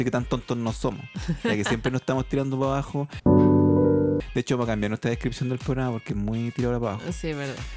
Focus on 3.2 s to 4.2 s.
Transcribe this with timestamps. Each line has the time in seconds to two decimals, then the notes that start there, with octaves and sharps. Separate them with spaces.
3.26 G2 D3 F#3 B3 D4
3.68 A#4
3.76 B4
3.84 A#4